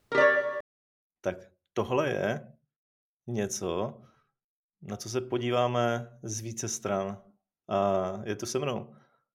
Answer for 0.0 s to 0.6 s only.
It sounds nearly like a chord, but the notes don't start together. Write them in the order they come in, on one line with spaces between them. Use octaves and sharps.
A#4 G4 D5 C#5